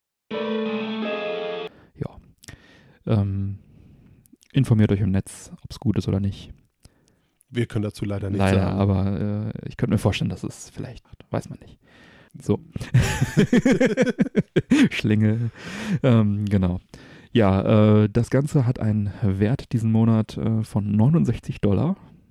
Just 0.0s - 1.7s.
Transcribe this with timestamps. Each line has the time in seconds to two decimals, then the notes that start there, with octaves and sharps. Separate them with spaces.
0.31 A3 A#4 B4 D5
0.66 C3 G#3
0.80 A3
1.02 C4 G#4 A4 D#5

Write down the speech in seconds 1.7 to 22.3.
Ja. Ähm, informiert euch im Netz, ob es gut ist oder nicht. Wir können dazu leider nichts Leider, sagen. aber äh, ich könnte mir vorstellen, dass es vielleicht, weiß man nicht. So. Schlinge. Ähm, genau. Ja, äh, das Ganze hat einen Wert diesen Monat äh, von 69 Dollar.